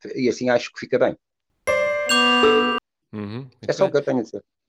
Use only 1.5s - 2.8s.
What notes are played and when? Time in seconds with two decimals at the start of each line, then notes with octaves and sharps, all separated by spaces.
1.67 C5 D5 C7
2.09 B3 D6 G6 F7
2.43 A4 E6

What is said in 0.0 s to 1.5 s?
e assim acho que fica bem.